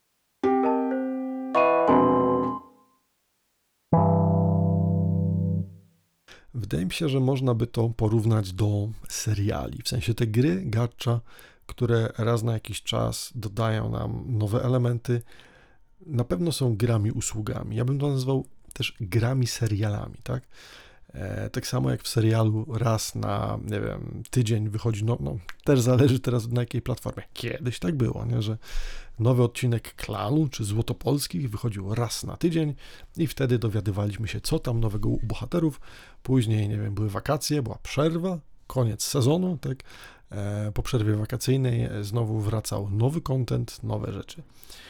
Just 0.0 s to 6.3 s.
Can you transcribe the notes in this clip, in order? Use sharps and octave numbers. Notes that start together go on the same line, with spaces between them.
C4 G4
A#4 D#5 A5
C5
E3 D#5 F#5 B5 C#6 D#7
E1 A#1 B2 C4 G#5 A5 B5 C6
G2 E3